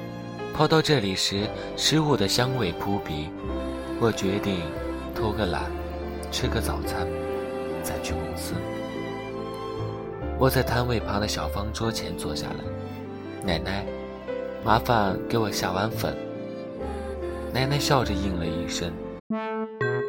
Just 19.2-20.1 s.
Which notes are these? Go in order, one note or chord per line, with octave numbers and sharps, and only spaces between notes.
A3
B2 G#4 G6